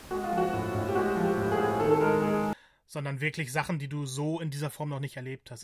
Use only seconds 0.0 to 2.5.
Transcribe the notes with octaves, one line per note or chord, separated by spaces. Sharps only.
G#3 F#4
F4
F3
F#4
A2
A2
G4
G#3 F#4
F3
G4
A2
G#4
A2
D#3 A4
A4
G#3 A#4
G#3 G#4